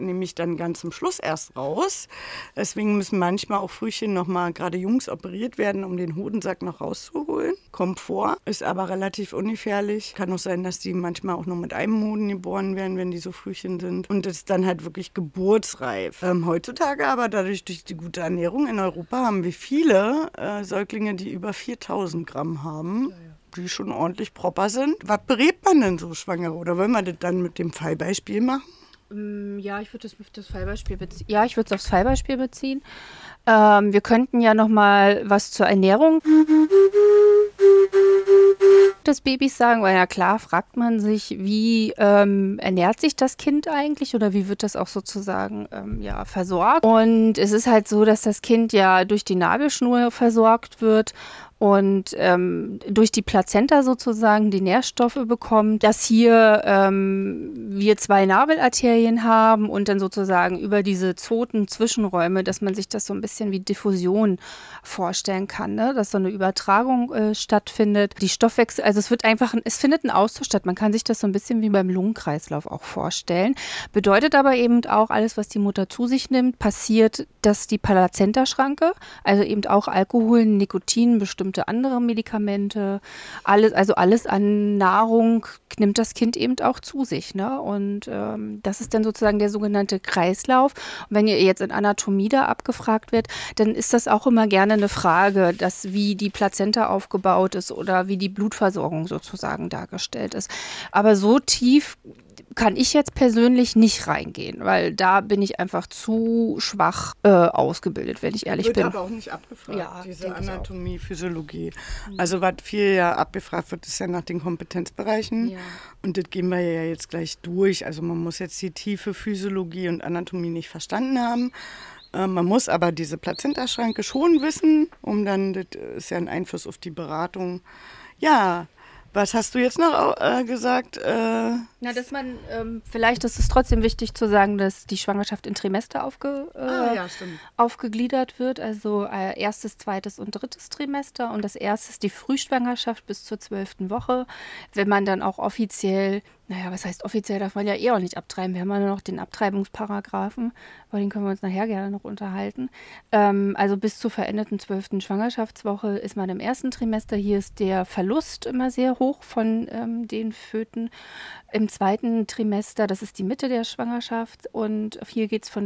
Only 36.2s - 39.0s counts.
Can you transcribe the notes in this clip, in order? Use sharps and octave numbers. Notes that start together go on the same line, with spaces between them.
D#4
D#4
G4
G#4
G4
G4
G4
G4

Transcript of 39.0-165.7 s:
des Babys sagen, weil ja klar fragt man sich, wie ähm, ernährt sich das Kind eigentlich oder wie wird das auch sozusagen ähm, ja versorgt? Und es ist halt so, dass das Kind ja durch die Nabelschnur versorgt wird und ähm, durch die Plazenta sozusagen die Nährstoffe bekommt, dass hier ähm, wir zwei Nabelarterien haben und dann sozusagen über diese Zoten Zwischenräume, dass man sich das so ein bisschen wie Diffusion vorstellen kann, ne? dass so eine Übertragung äh, stattfindet. Die Stoffwechsel, also es wird einfach, es findet ein Austausch statt. Man kann sich das so ein bisschen wie beim Lungenkreislauf auch vorstellen. Bedeutet aber eben auch, alles, was die Mutter zu sich nimmt, passiert, dass die Plazentaschranke, also eben auch Alkohol, Nikotin, bestimmt bestimmte andere Medikamente, alles, also alles an Nahrung nimmt das Kind eben auch zu sich. Ne? Und ähm, das ist dann sozusagen der sogenannte Kreislauf. Und wenn ihr jetzt in Anatomie da abgefragt wird, dann ist das auch immer gerne eine Frage, dass wie die Plazenta aufgebaut ist oder wie die Blutversorgung sozusagen dargestellt ist. Aber so tief kann ich jetzt persönlich nicht reingehen, weil da bin ich einfach zu schwach äh, ausgebildet, wenn ich ehrlich wird bin. Wird aber auch nicht abgefragt, ja, diese Anatomie, Physiologie. Mhm. Also was viel ja abgefragt wird, ist ja nach den Kompetenzbereichen. Ja. Und das gehen wir ja jetzt gleich durch. Also man muss jetzt die tiefe Physiologie und Anatomie nicht verstanden haben. Äh, man muss aber diese Plazentaschranke schon wissen, um dann, das ist ja ein Einfluss auf die Beratung. Ja, was hast du jetzt noch äh, gesagt? Äh, Na, dass man, ähm, vielleicht ist es trotzdem wichtig zu sagen, dass die Schwangerschaft in Trimester aufge, äh, ah, ja, aufgegliedert wird. Also äh, erstes, zweites und drittes Trimester. Und das erste ist die Frühschwangerschaft bis zur zwölften Woche. Wenn man dann auch offiziell naja, was heißt offiziell darf man ja eh auch nicht abtreiben. Wir haben ja nur noch den Abtreibungsparagraphen, über den können wir uns nachher gerne noch unterhalten. Ähm, also bis zur verendeten zwölften Schwangerschaftswoche ist man im ersten Trimester. Hier ist der Verlust immer sehr hoch von ähm, den Föten. Im zweiten Trimester, das ist die Mitte der Schwangerschaft und hier geht es von